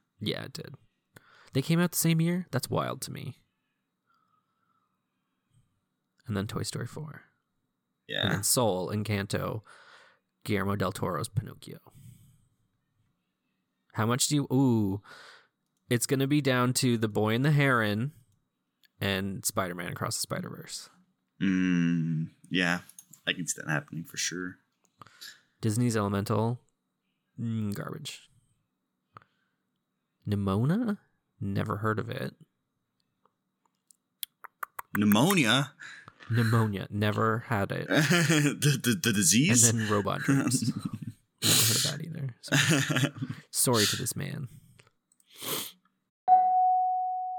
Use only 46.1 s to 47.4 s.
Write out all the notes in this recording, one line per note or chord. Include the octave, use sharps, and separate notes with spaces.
F#5